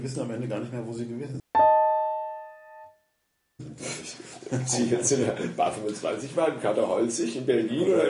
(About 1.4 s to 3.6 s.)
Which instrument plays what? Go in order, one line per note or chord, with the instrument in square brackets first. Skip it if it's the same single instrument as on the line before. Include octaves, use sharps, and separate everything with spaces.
[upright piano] D#5 A5